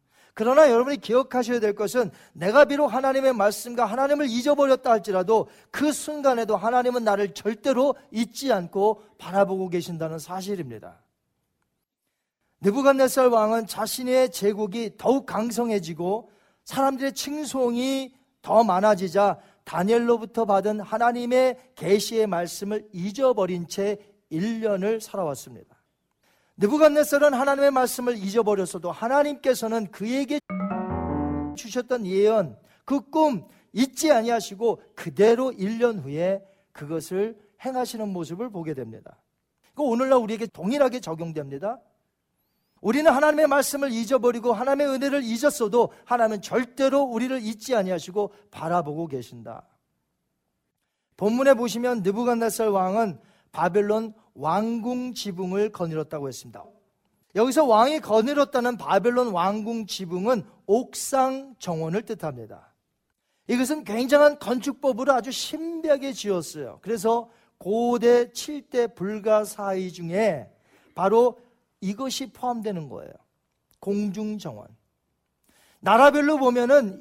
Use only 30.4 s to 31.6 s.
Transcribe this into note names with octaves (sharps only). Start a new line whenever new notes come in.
F#3
G3
F#3 A3
E2
D3
D3